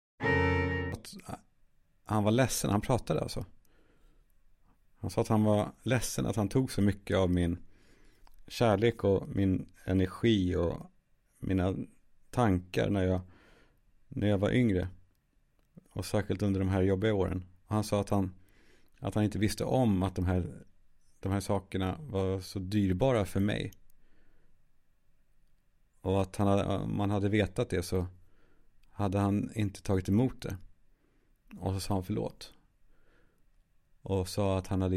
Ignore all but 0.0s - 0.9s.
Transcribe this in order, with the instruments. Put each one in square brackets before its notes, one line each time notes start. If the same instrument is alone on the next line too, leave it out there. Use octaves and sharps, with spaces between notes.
[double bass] F2 C#3 [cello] A4 A#4